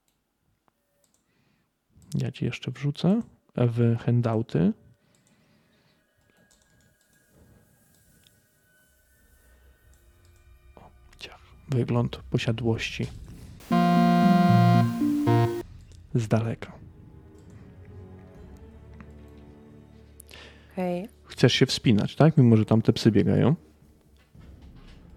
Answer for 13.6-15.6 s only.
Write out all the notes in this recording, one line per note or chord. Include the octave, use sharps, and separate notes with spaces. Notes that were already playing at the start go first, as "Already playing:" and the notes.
F3 A#3
A#3
G3
A#2
A#3
D4
A#2 F4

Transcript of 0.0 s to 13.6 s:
Ja ci jeszcze wrzucę w handouty. Wygląd posiadłości